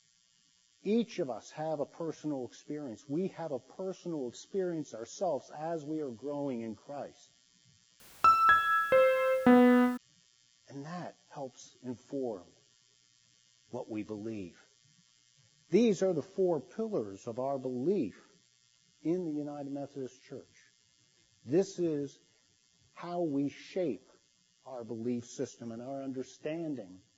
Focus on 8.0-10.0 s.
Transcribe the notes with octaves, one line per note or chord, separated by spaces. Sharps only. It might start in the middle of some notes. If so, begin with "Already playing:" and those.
E6
G#6
C5
B3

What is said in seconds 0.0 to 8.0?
Each of us have a personal experience. We have a personal experience ourselves as we are growing in Christ.